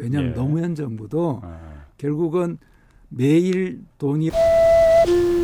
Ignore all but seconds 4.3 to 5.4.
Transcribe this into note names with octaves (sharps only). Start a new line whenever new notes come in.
E5
F4